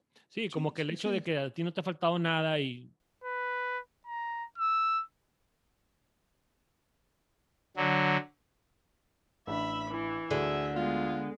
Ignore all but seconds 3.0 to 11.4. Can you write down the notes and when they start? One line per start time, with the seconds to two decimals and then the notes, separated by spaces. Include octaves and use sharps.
3.24 B4
4.07 A#5
4.58 E6
7.77 D3 F#3
9.47 A1 D4 E5 B5
9.90 E3
10.31 D2 D3 A3 G#4 E5
10.76 G#3 B3 F4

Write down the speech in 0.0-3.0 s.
Sí, como que el hecho de que a ti no te ha faltado nada y